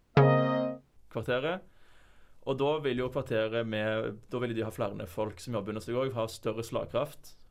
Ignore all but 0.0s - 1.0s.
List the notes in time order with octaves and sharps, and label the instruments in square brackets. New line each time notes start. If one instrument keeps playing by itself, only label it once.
[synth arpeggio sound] C#3 [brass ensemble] A#3 C4 D#5